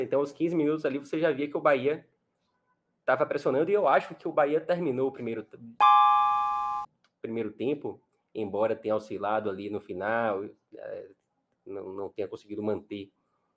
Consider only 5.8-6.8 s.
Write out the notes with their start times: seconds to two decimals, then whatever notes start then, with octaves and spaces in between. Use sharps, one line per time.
5.81 G#5 C6 D6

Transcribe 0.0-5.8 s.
Então, aos 15 minutos ali, você já via que o Bahia estava pressionando. E eu acho que o Bahia terminou o primeiro,